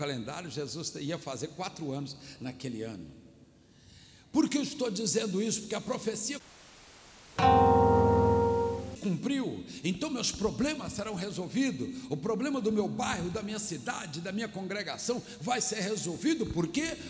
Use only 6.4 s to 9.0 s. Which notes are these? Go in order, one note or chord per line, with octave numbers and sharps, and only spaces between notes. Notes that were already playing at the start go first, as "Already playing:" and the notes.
E2 G#2 F#3 C4 A#4